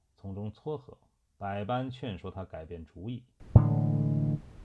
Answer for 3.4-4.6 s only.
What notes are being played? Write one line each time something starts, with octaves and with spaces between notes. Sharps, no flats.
A2 D3 E3 G#3